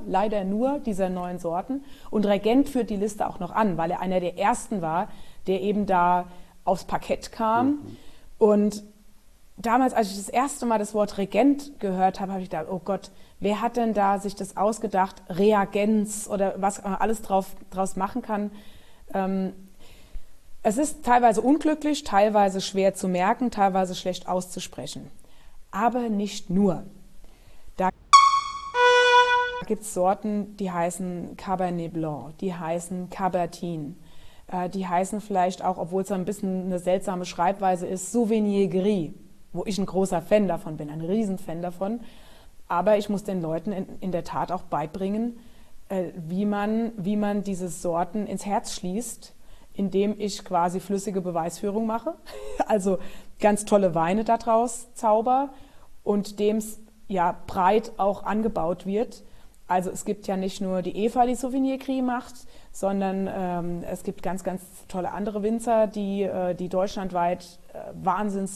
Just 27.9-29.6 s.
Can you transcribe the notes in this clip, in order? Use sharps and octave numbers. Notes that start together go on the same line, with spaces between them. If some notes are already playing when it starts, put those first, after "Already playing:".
C#6
B4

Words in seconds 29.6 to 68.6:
gibt es Sorten, die heißen Cabernet Blanc, die heißen Cabertin, äh, die heißen vielleicht auch, obwohl es ein bisschen eine seltsame Schreibweise ist, Souvenir Gris, wo ich ein großer Fan davon bin, ein Riesenfan davon. Aber ich muss den Leuten in, in der Tat auch beibringen, äh, wie, man, wie man diese Sorten ins Herz schließt, indem ich quasi flüssige Beweisführung mache, also ganz tolle Weine daraus zauber und dem ja breit auch angebaut wird. Also es gibt ja nicht nur die Eva, die Souvenir Gris macht, sondern ähm, es gibt ganz, ganz tolle andere Winzer, die, äh, die deutschlandweit äh, Wahnsinns